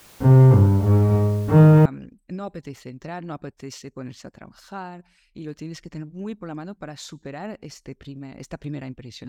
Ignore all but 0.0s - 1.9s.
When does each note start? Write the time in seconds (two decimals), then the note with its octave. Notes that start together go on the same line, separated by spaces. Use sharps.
0.22 C3
0.53 G2
0.85 G#2
1.49 D#3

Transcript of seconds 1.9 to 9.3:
no apetece entrar, no apetece ponerse a trabajar y lo tienes que tener muy por la mano para superar este primer, esta primera impresión.